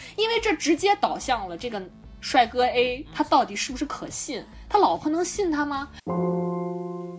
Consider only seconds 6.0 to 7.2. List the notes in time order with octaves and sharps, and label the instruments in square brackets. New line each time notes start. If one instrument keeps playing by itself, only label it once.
[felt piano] F3 F#4 C5 C6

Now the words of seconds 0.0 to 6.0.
因为这直接导向了这个 帅哥 A 他到底是不是可信。他老婆能信他吗？